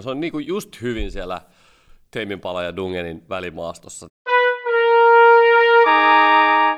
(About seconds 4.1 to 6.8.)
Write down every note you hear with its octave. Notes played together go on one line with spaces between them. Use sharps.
B4
A#4
D#4 G#4 G#5 A#5 D6